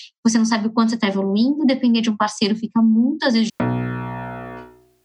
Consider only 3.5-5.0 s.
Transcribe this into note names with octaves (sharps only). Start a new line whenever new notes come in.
B1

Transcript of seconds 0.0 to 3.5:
você não sabe o quanto você está evoluindo, depender de um parceiro fica muitas vezes